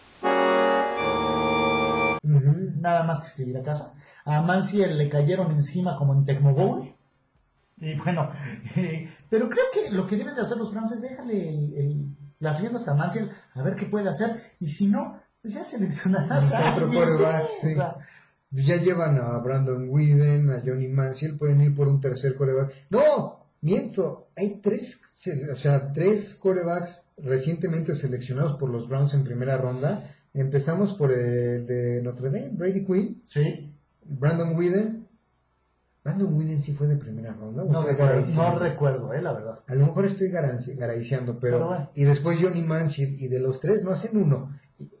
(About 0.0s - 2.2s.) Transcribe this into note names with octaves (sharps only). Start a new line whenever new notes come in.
G3 A#3 C#4 F#4 G#4
D#2 A2 A#3 D6